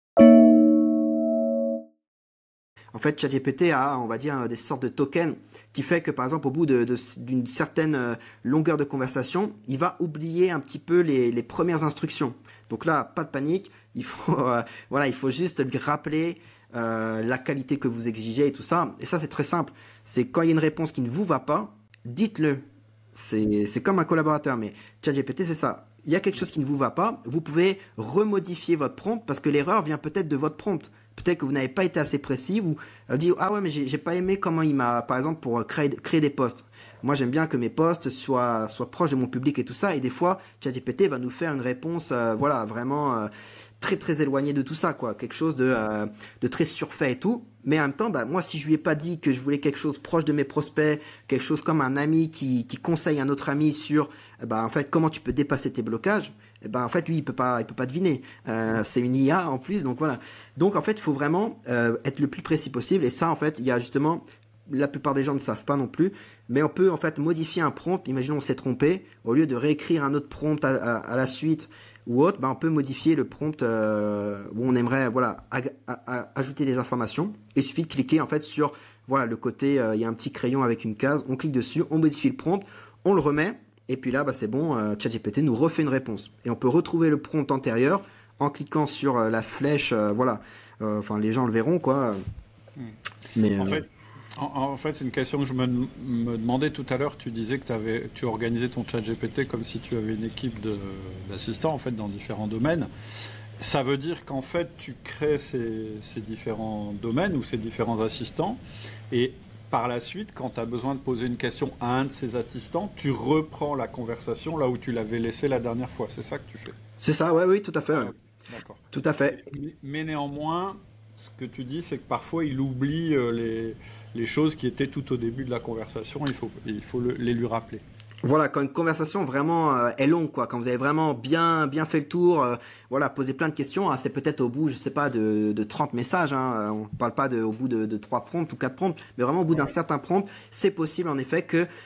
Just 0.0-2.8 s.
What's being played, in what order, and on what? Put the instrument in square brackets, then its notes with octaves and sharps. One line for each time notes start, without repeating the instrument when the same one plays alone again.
[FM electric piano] A#3 D#4 C#5 E5